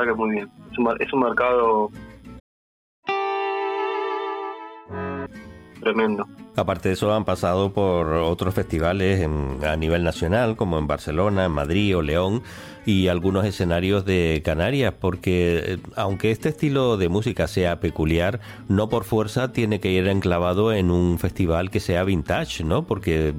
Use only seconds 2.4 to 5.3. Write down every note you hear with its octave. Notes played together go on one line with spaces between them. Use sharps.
E4 G4 A4
F#2 C#3 E4